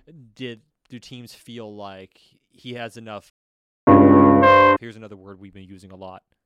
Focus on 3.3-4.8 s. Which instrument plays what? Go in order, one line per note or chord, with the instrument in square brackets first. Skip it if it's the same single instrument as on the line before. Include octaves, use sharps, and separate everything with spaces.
[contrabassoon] C#2 [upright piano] G2
[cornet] C5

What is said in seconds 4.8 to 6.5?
Here's another word we've been using a lot: